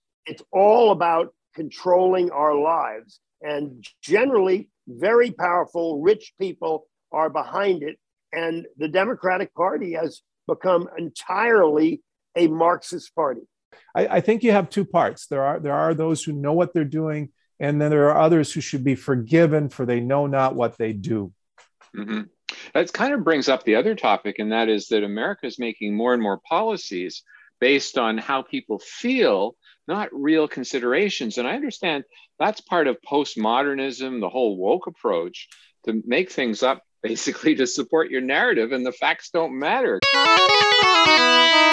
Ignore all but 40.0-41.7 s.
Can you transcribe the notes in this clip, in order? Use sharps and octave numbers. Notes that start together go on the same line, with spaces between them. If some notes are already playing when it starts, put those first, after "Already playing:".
C#5
C#4 B4
E4 A4
F#4 C#5
G#4 C#5
B4
C#5
B4
G#4
F#4 A4
E4 G#4
D#4 F#4
B3 E4
D#4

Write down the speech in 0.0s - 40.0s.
It's all about controlling our lives. And generally, very powerful, rich people are behind it. And the Democratic Party has become entirely a Marxist party. I, I think you have two parts. There are there are those who know what they're doing, and then there are others who should be forgiven for they know not what they do. Mm-hmm. That kind of brings up the other topic, and that is that America is making more and more policies based on how people feel, not real considerations. And I understand that's part of postmodernism, the whole woke approach to make things up basically to support your narrative, and the facts don't matter.